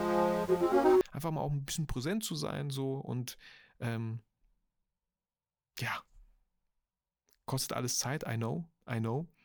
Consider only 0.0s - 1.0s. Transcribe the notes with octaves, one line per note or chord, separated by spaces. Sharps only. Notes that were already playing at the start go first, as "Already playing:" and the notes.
Already playing: F3 G#3
F3 G#3 F#4
G#3 C4 F4
A#3 C#4 F#4
C4 D#4 F#4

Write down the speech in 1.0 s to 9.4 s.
Einfach mal auch ein bisschen präsent zu sein, so und ähm, ja, kostet alles Zeit, I know, I know.